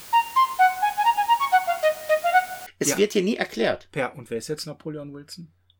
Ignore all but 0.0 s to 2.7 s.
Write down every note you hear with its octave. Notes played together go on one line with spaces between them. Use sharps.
A#5
C6
F#5
G#5
G#5
A#5
G#5
A#5
C#6
F#5
F5
D#5
D#5
F5
F#5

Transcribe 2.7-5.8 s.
Es Ja. wird hier nie erklärt. Per, und wer ist jetzt Napoleon Wilson?